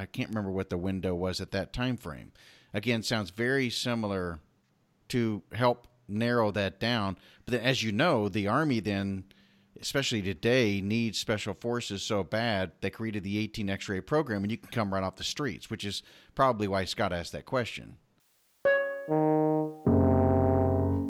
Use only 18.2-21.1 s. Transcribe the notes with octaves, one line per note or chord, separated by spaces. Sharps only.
C#5
D#3
F#1 C3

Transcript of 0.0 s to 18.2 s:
I can't remember what the window was at that time frame. Again, sounds very similar to help narrow that down. But then, as you know, the Army then, especially today, needs special forces so bad they created the 18 X-ray program, and you can come right off the streets, which is probably why Scott asked that question.